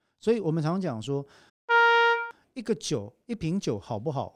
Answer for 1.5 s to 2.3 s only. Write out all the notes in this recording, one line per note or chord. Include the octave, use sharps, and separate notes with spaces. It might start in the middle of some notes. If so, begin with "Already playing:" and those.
A#4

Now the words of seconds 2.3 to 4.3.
一个酒，一瓶酒好不好？